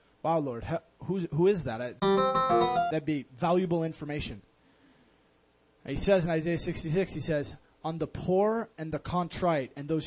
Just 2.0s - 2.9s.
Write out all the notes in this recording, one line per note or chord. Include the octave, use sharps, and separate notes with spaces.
G3
C4
C4
A#2
B3
F5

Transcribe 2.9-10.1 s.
That'd be valuable information. he says in Isaiah 66, he says, on the poor and the contrite and those